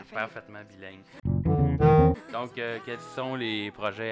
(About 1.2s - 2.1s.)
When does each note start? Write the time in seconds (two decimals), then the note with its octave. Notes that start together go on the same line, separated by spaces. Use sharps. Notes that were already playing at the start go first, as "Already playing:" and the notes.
1.25 F#1 A#2
1.45 F#2 D3 E3
1.58 E2 C#3
1.80 E1 D#3 E3
1.98 E2 C4 C#4